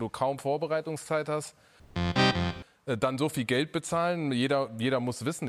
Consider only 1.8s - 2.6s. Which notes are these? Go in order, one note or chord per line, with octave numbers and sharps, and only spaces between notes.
F2
C3 G3 D#4 G4
F2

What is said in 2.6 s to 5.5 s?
äh, dann so viel Geld bezahlen. Jeder, jeder muss wissen,